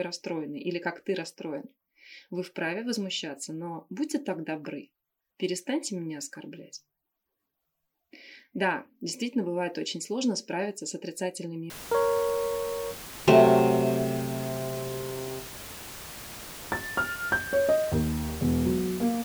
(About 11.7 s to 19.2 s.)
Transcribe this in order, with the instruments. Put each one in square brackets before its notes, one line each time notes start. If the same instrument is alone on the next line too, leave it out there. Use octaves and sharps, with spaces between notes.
[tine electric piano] A#4 C#5
[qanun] C3 F#3 A3 A#4
[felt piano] A6
F6
G6
C#5
D#5
D#2
E1
F#3
A#3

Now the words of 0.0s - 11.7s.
расстроены или как ты расстроен. Вы вправе возмущаться, но будьте так добры. Перестаньте меня оскорблять. Да, действительно бывает очень сложно справиться с отрицательными